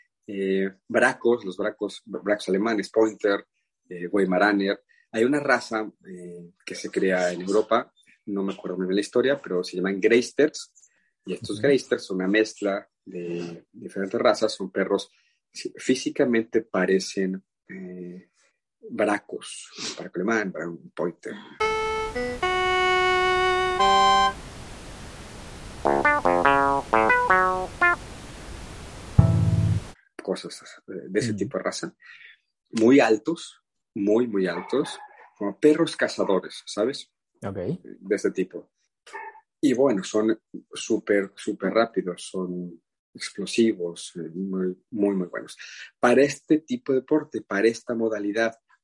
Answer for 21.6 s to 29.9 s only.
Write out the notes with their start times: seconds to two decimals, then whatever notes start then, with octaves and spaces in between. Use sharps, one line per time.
21.61 A4
22.15 B3
22.43 F#4
23.79 G3 G5 C6
25.85 C#2
26.05 D4
26.25 F2
26.45 C#3
26.93 A2
27.09 B4
27.30 F#3
27.81 F4
29.18 F#2 A2 C3 E3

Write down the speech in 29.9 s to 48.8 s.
cosas de ese tipo de raza, muy altos, muy, muy altos, como perros cazadores, ¿sabes? De ese tipo. Y bueno, son súper, súper rápidos, son explosivos, eh, muy, muy, muy buenos. Para este tipo de deporte, para esta modalidad,